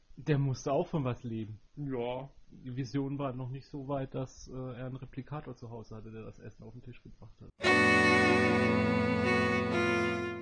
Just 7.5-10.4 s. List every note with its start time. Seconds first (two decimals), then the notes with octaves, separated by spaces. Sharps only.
7.62 F2 A2 B3 D4 F#4
9.24 F#4
9.71 F4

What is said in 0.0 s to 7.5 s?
Der musste auch von was leben. Ja, Die Vision war noch nicht so weit, dass äh, er einen Replikator zu Hause hatte, der das Essen auf den Tisch gebracht hat.